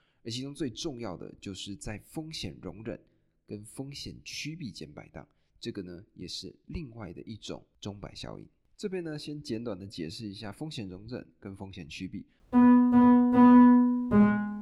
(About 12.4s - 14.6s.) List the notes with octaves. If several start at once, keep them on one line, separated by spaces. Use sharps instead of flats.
B3
B3
B3
G#3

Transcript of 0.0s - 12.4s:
而其中最重要的，就是在风险容忍跟风险趋避间摆荡，这个呢，也是另外的一种钟摆效应。这边呢，先简短的解释一下风险容忍跟风险趋避。